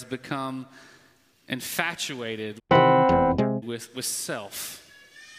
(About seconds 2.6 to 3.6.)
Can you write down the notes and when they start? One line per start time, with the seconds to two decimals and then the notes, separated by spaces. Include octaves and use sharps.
2.71 C3 D#3 E3 C4 F#5 B5
3.09 F1 E2
3.38 C3 G#3